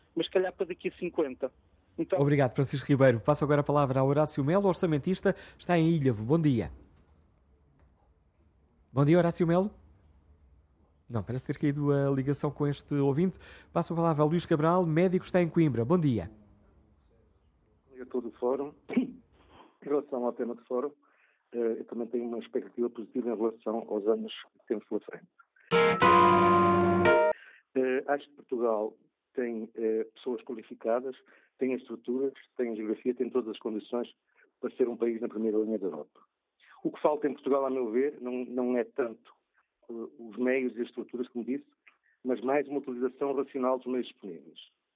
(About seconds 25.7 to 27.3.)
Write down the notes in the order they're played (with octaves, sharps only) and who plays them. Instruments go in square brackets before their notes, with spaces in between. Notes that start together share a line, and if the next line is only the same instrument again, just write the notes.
[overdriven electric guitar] F3 G#3 [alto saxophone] A#4 [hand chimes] E6
[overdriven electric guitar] G2 F#3 [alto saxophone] F4 [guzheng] B4 [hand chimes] C6 D#6
[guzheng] A#4 [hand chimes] D#5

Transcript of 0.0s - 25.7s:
mas calhar para daqui a 50. Então... Obrigado, Francisco Ribeiro. Passo agora a palavra ao Horácio Melo, orçamentista, está em Ilhavo. Bom dia. Bom dia, Horácio Melo. Não, parece ter caído a ligação com este ouvinte. Passo a palavra ao Luís Cabral, médico, está em Coimbra. Bom dia. Bom dia a todo o fórum. Em relação ao tema do fórum, eu também tenho uma expectativa positiva em relação aos anos que temos pela frente.